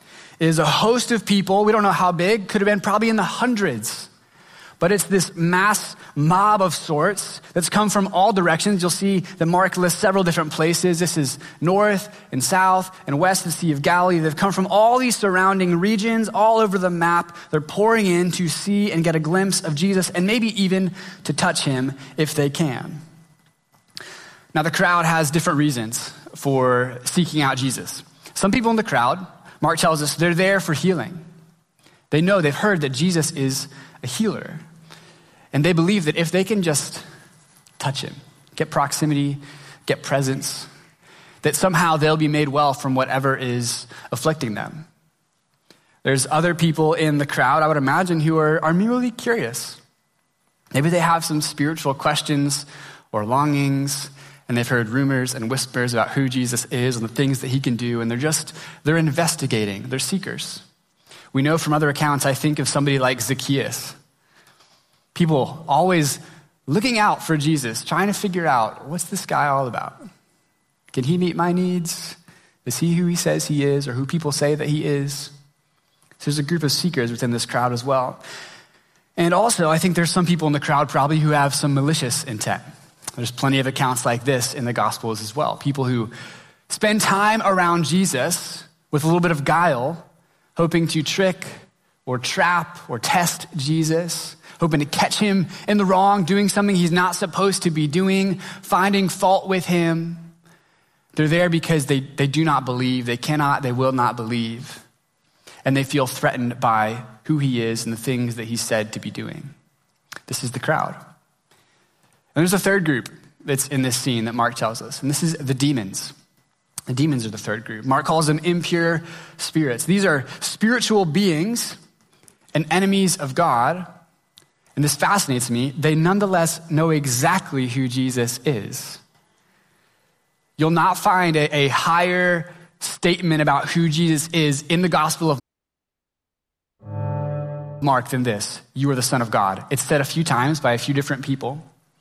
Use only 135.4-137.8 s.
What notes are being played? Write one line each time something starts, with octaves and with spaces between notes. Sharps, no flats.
G#2 D3